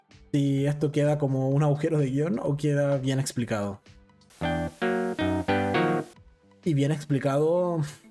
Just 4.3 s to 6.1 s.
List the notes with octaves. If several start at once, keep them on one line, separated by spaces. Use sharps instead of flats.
E2 D4 G5
F#3 A#3
F#2 D#4
G2 B3 D4 G4 B4 G5
D#3 F3 F#3 A#3 F#4 C#5